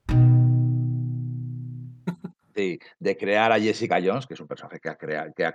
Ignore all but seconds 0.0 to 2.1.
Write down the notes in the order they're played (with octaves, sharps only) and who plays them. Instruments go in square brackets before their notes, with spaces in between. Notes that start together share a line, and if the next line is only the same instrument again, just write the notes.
[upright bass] B2 D#3